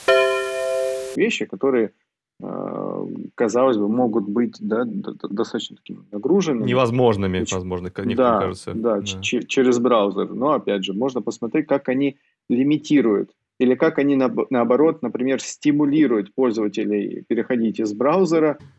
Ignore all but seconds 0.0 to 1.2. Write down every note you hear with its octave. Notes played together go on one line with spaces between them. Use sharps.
G4 C5 E5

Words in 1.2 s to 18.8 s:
вещи, которые э, казалось бы, могут быть да, достаточно такими нагруженными. Невозможными, возможно, некоторым да, кажется. Да, да. через браузер. Но, опять же, можно посмотреть, как они лимитируют или как они, наоборот, например, стимулируют пользователей переходить из браузера